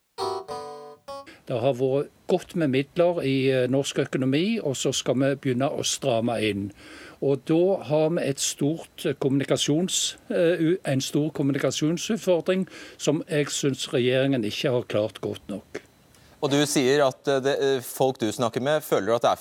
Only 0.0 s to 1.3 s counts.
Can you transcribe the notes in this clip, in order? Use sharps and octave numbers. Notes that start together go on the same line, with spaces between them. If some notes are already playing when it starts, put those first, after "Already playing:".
B3 E4 F#4 G4 A#4
D3 B3
C#4